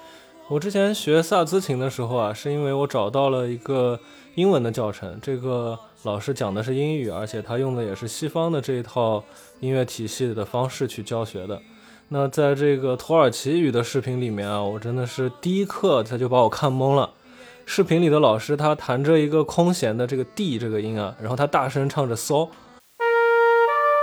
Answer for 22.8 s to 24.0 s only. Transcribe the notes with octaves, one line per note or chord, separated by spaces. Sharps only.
A#4
D5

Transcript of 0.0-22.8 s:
我之前学萨兹琴的时候啊，是因为我找到了一个英文的教程，这个老师讲的是英语，而且他用的也是西方的这一套音乐体系的方式去教学的。那在这个土耳其语的视频里面啊，我真的是第一课他就把我看懵了。视频里的老师他弹着一个空弦的这个 D 这个音啊，然后他大声唱着 So，